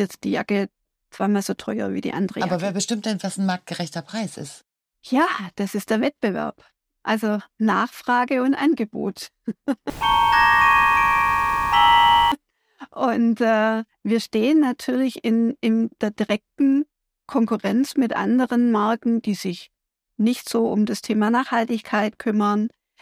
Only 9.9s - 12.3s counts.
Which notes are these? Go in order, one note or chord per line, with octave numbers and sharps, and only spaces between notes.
A5 A#5 C#6 G6 C#7 G7
D6 F#6 G#6 A#6 E7
C#6 D#7
D7
G#5 A#5 E6 B6 F#7 G7